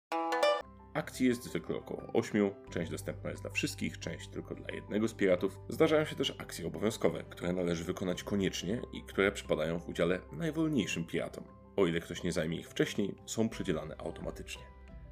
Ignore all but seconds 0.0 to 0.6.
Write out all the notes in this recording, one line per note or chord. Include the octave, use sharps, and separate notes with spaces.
E3
B3
D5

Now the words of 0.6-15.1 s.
Akcji jest zwykle około 8, część dostępna jest dla wszystkich, część tylko dla jednego z piratów. Zdarzają się też akcje obowiązkowe, które należy wykonać koniecznie i które przypadają w udziale najwolniejszym piratom. O ile ktoś nie zajmie ich wcześniej, są przydzielane automatycznie.